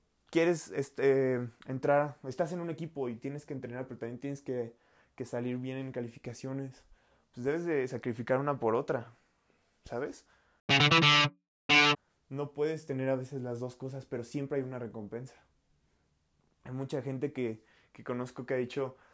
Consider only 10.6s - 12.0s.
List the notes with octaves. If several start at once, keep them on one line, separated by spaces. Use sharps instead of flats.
C#3
D3
E3
D3
D3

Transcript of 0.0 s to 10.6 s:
quieres este, entrar, estás en un equipo y tienes que entrenar, pero también tienes que, que salir bien en calificaciones, pues debes de sacrificar una por otra, ¿sabes?